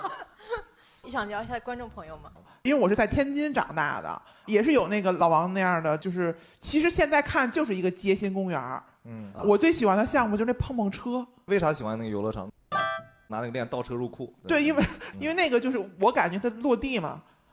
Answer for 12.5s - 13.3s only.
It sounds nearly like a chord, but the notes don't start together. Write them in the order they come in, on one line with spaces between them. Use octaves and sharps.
D5 G5 E5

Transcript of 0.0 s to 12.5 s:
你想聊一下观众朋友吗？因为我是在天津长大的，也是有那个老王那样的，就是其实现在看就是一个街心公园儿。嗯，我最喜欢的项目就是那碰碰车，为啥喜欢那个游乐场？